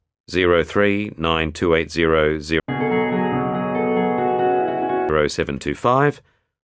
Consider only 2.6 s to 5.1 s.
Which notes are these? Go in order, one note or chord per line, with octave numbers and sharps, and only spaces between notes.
B2 G#4
A4
F#3 G#4
F#3 G#4
B2
F#3 G#4
B3 A4
F#3 G#4
B3 F#4
C#4 F#4
E4
F#4
C#4
F#4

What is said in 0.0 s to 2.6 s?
03 9280